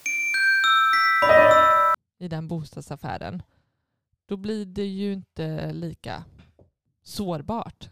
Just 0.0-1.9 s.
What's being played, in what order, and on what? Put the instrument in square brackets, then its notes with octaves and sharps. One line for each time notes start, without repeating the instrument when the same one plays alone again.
[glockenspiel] D7
G6
E6
B6
[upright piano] D5 [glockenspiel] B5
[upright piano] D#5
D5
[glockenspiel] E6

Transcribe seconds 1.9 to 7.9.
i den bostadsaffären, då blir det ju inte lika sårbart.